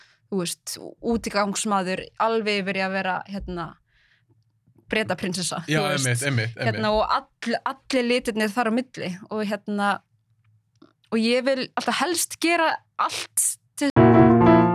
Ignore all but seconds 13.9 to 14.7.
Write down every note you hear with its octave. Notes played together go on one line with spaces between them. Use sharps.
A#2 E4 F#4
E4 F#4
A#2
F4
F3
E4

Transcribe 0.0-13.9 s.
þú veist útigangsmaður alveg í að vera hérna breyta prinsessa já, einmitt, einmitt. hérna, og all, allir litirnir þar á milli og hérna og ég vil alltaf helst gera allt til